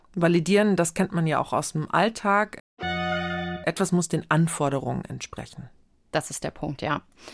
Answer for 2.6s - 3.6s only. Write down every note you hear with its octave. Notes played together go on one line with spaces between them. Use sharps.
F2 F3 D#5 F#5 A6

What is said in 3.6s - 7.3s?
Etwas muss den Anforderungen entsprechen. Das ist der Punkt, ja.